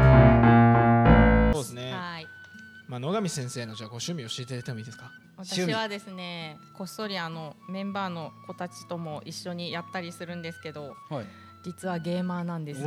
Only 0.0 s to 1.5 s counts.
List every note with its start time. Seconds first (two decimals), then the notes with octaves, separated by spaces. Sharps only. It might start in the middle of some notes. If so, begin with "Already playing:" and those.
Already playing: C2
0.13 A#2
0.43 A#2
0.75 A#2
1.05 A1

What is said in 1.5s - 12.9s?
そうですね。はい。まあ野上先生のじゃあご趣味を教えていただいてもいいですか？私はですねこっそりあのメンバーの子たちとも一緒にやったりするんですけどはい。実はゲーマーなんですよ。